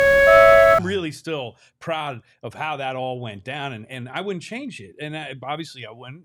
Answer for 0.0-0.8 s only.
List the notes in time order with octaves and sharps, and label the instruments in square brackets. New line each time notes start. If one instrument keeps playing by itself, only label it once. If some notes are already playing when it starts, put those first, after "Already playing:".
Already playing: [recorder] C#5
[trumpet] E5